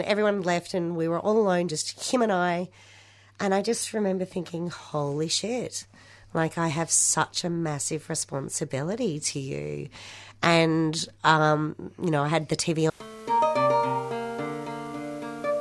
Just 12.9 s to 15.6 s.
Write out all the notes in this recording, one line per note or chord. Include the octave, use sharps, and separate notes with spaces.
A3
A#3 A#4
D#5
C3 D5
A#4
C3
A#3
D3
A#3
D3
A#3
D5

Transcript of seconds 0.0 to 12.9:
everyone left and we were all alone, just him and I, and I just remember thinking, holy shit. Like, I have such a massive responsibility to you. And, um, you know, I had the TV